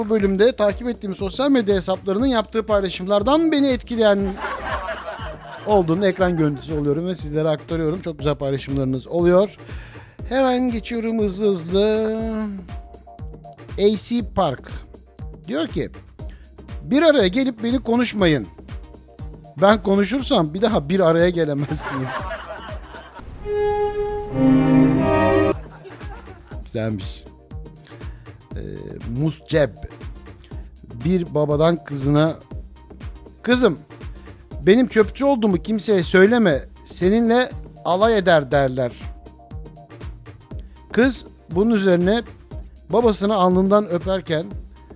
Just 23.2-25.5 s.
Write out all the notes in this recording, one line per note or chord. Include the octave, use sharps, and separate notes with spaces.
G#4
C3 D#3 C4 D4
G2 D#4 E4 G4 C#5 D#5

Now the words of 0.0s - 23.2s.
Bu bölümde takip ettiğim sosyal medya hesaplarının yaptığı paylaşımlardan beni etkileyen olduğunu ekran görüntüsü oluyorum ve sizlere aktarıyorum. Çok güzel paylaşımlarınız oluyor. Hemen geçiyorum hızlı hızlı. AC Park diyor ki bir araya gelip beni konuşmayın. Ben konuşursam bir daha bir araya gelemezsiniz.